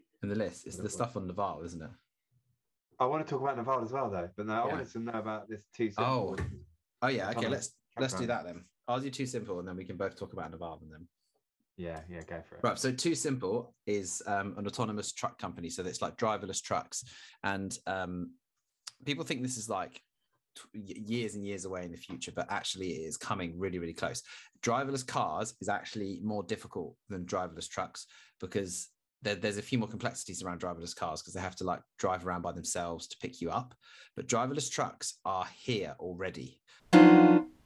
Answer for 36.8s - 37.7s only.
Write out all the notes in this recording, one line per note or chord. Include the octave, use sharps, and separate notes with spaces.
F3 F#3 B3 D4 D#4 F4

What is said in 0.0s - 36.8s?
in the list, it's the stuff on Naval, isn't it? I want to talk about Naval as well, though. But no, I Yeah. wanted to know about this too. Oh. Oh yeah, okay. Let's let's do that then. I'll do TuSimple, and then we can both talk about Naval and then. yeah, yeah, go for it. Right. So TuSimple is um, an autonomous truck company. So it's like driverless trucks. And um, people think this is like years and years away in the future, but actually it is coming really, really close. Driverless cars is actually more difficult than driverless trucks because there, there's a few more complexities around driverless cars because they have to like drive around by themselves to pick you up. But driverless trucks are here already.